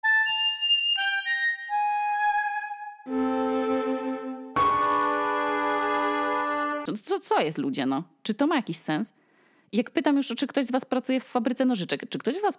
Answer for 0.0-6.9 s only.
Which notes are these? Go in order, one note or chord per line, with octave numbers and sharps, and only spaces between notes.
A5
F7
G5
A#6
G#5
C4 A4
D4 G#4 B4 C#6